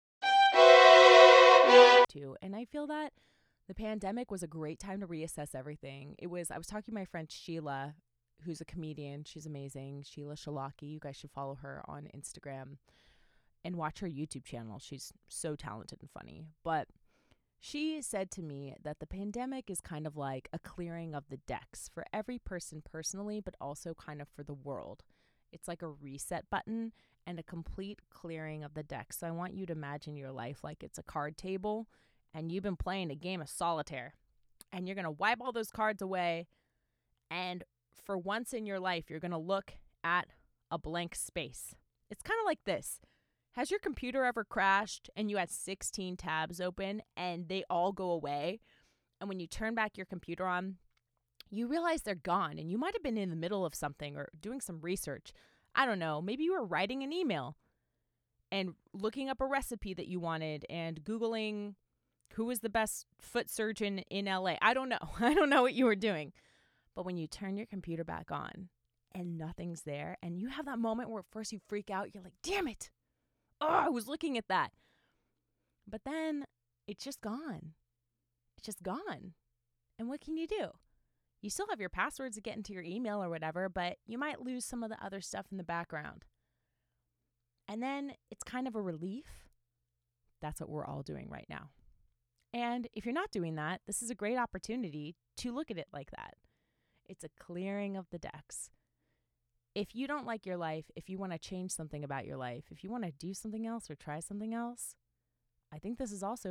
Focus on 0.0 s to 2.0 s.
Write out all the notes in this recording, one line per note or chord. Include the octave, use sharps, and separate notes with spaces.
G5
F#4 B4 C5 E5
B3 G4 B4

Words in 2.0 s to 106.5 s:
too. And I feel that the pandemic was a great time to reassess everything. It was, I was talking to my friend Sheila, who's a comedian. She's amazing. Sheila Shalaki. You guys should follow her on Instagram and watch her YouTube channel. She's so talented and funny. But she said to me that the pandemic is kind of like a clearing of the decks for every person personally, but also kind of for the world. It's like a reset button and a complete clearing of the deck. So I want you to imagine your life like it's a card table and you've been playing a game of solitaire and you're going to wipe all those cards away. And for once in your life, you're going to look at a blank space. It's kind of like this. Has your computer ever crashed and you had 16 tabs open and they all go away? And when you turn back your computer on, you realize they're gone and you might have been in the middle of something or doing some research. I don't know, maybe you were writing an email and looking up a recipe that you wanted and Googling who was the best foot surgeon in LA. I don't know. I don't know what you were doing. But when you turn your computer back on and nothing's there, and you have that moment where at first you freak out, you're like, damn it. Oh, I was looking at that. But then it's just gone. It's just gone. And what can you do? You still have your passwords to get into your email or whatever, but you might lose some of the other stuff in the background. And then it's kind of a relief. That's what we're all doing right now. And if you're not doing that, this is a great opportunity to look at it like that. It's a clearing of the decks. If you don't like your life, if you want to change something about your life, if you want to do something else or try something else, I think this is also